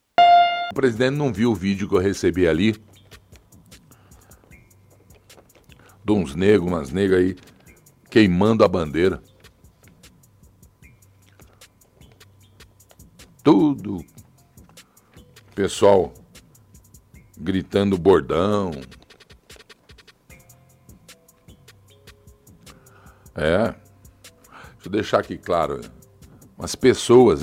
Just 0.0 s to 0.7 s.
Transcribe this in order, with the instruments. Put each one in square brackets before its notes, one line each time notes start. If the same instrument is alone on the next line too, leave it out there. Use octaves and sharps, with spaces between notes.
[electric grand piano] F5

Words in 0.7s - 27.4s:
o presidente não viu o vídeo que eu recebi ali. De uns negros, umas negras aí, queimando a bandeira. Tudo. Pessoal gritando bordão, É. Deixa eu deixar aqui claro. As pessoas,